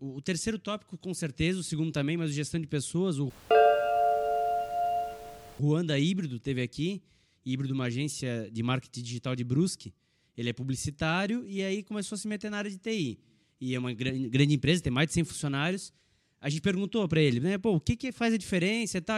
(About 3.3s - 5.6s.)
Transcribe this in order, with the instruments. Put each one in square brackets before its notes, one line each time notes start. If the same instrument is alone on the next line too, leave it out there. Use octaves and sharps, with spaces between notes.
[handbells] A4 D5 [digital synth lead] F5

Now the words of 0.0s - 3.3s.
O, o terceiro tópico, com certeza, o segundo também, mas o gestão de pessoas, o